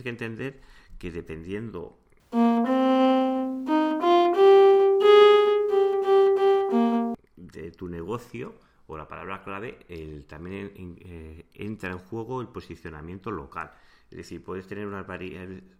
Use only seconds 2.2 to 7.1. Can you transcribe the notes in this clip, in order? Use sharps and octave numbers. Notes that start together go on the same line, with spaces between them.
A#3
C4
D#4
F4
G4
G#4
G4
G4
G4
A#3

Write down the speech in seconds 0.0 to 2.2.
que entender que dependiendo